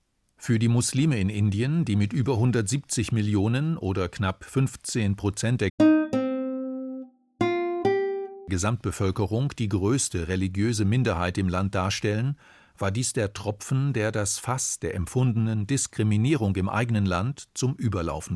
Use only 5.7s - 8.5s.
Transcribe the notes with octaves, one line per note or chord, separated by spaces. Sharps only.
D#4
C4
F4
G4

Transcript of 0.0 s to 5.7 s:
Für die Muslime in Indien, die mit über 170 Millionen oder knapp 15 Prozent der